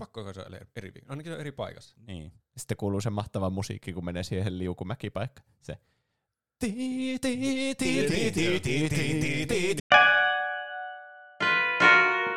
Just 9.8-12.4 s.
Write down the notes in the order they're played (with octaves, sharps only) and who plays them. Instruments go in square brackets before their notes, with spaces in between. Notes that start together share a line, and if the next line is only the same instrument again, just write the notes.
[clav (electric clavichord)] D5 G#5 [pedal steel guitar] F#5
[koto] F4 B4
F4 F#4 A#4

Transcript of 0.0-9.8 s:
Pakko se ole eri pingviini. Ainakin se on eri paikassa. Niin. sitten kuuluu se mahtava musiikki, kun menee siihen liukumäkipaikka. Se